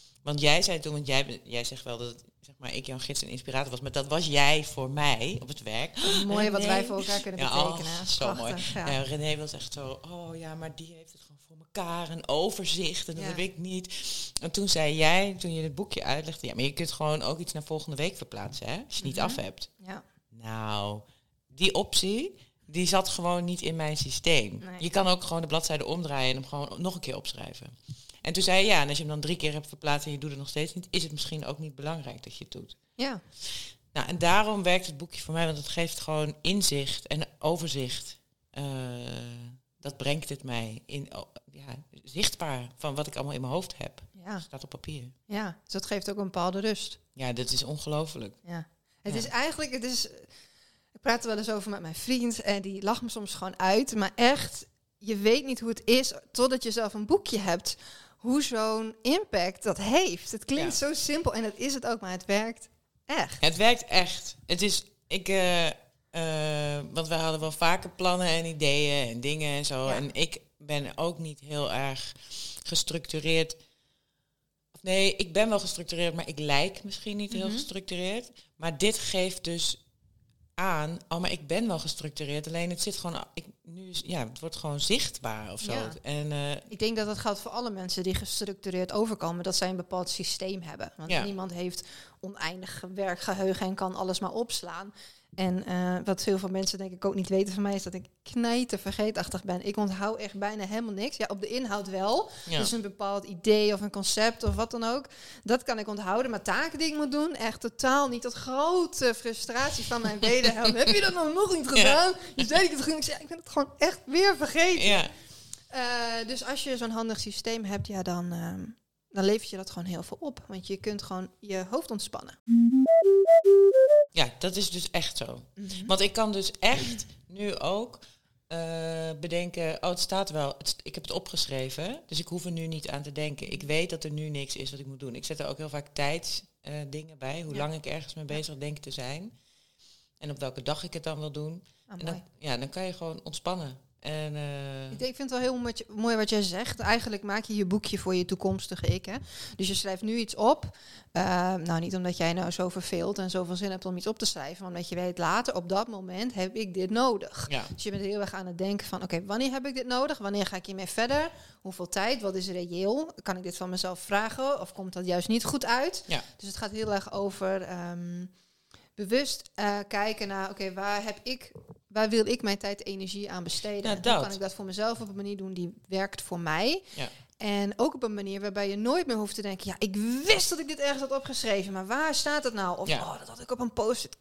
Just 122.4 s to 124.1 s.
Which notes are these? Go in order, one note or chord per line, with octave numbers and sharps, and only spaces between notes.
A#3
C4
E5
G4
E5
G4
C5
D5